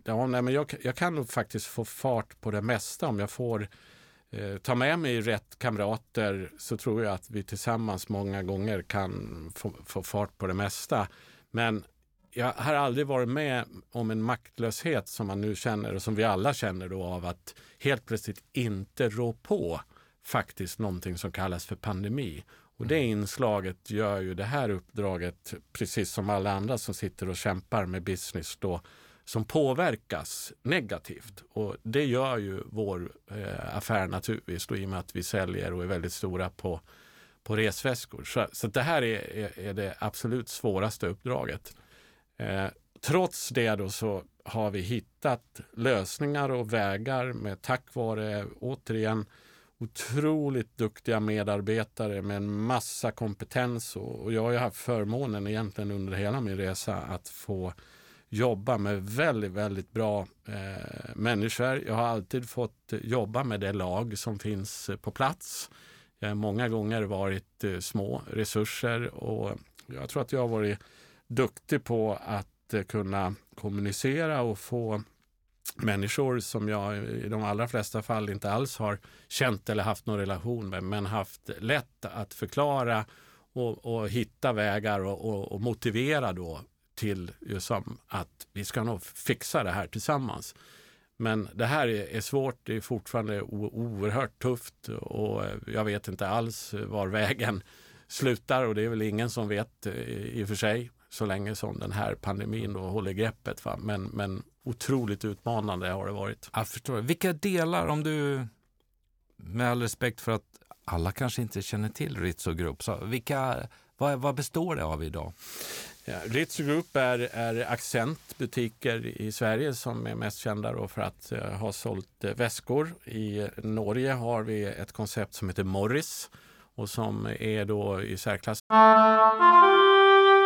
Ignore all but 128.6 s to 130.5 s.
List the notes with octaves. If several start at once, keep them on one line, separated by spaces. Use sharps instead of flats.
A3
A3
A3
F4
F4
G4